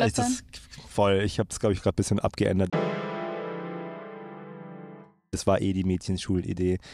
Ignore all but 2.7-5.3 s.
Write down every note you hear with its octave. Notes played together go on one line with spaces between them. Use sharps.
D3 E3 F3 G3 G#3 E4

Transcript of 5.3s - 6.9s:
Das war eh die Mädchenschulidee,